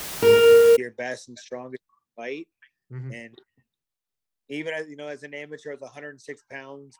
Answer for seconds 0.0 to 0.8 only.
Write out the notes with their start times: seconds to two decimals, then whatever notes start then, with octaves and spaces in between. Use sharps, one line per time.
0.22 A#4